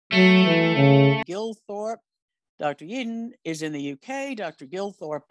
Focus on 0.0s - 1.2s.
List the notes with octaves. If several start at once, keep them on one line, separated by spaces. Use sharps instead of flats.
F#3 A3
E3
C#3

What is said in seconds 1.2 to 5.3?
Gilthorpe. Dr. Yeadon is in the UK, Dr. Gilthorpe